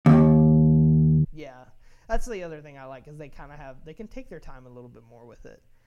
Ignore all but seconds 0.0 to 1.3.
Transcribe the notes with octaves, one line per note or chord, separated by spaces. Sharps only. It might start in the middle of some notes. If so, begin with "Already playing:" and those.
D#2